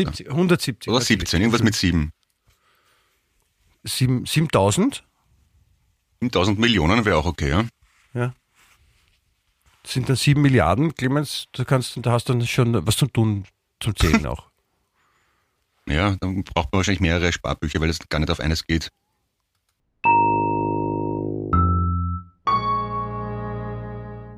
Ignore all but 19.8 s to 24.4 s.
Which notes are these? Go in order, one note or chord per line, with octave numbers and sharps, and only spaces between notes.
G#1 A#5 E7
F2 E6
A#1 G#3 C#6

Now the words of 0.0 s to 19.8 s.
70, 170. Oder 17, irgendwas mit 7. Sieben- 7000? 1000 Millionen wäre auch okay, ja? Ja. Das sind dann 7 Milliarden, Clemens, da kannst da hast du dann schon was zu tun zum Zählen auch. Ja, dann braucht man wahrscheinlich mehrere Sparbücher, weil es gar nicht auf eines geht.